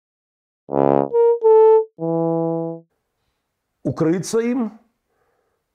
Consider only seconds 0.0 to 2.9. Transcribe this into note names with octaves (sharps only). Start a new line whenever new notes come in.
C#2
A#4
A4
E3